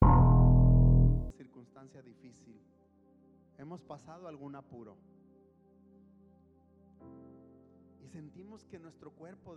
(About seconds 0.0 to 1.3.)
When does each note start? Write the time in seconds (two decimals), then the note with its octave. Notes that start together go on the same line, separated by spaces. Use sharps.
0.01 E1